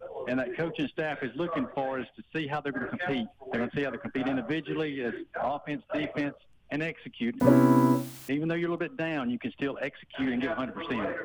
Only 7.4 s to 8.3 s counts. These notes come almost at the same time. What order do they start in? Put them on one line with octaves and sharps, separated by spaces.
B3 C3 C#4 E4